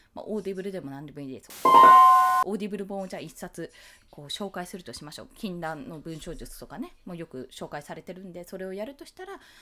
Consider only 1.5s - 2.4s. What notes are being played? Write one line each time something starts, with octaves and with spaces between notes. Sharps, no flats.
C6
A#5
F#5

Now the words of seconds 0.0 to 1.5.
まあ、オーディブルでも何でもいいです。